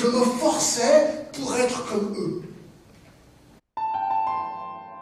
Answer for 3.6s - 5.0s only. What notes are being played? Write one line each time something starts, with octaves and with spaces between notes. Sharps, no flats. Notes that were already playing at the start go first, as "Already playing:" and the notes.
A5
G5
A5
C6